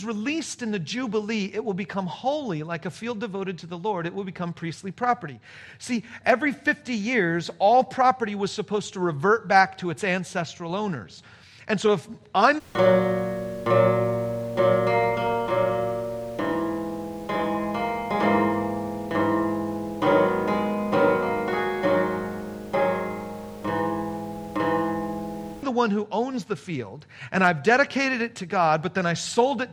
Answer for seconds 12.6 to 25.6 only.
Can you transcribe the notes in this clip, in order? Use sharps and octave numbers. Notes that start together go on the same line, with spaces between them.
A#2 F#3 F#4
A#2 F#3
A#2 F#3
A#3
A#3
A#2 F#3 A#3
G#2 E3
G#2 E3 G#3
A#3
G#3
G#2 E3 A#3
G#2 E3
G#2 D#3 F#3 B3
G#3
G#2 D#3 F#3 B3
A#3
F#4
G#4
G#2 D#3 F#3 F#4
G#2 D#3 F#3 G#4
G#2 E3
G#2 E3